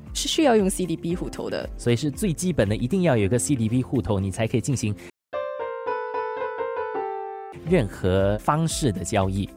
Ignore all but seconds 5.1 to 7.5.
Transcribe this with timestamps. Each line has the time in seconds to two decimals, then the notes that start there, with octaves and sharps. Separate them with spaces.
5.33 C5 D5
5.59 A#4 C5
5.86 A4 B4
6.14 A4 B4
6.37 C5
6.41 A4 B4
6.58 A#4 C5
6.76 A4 B4
6.94 G4 A4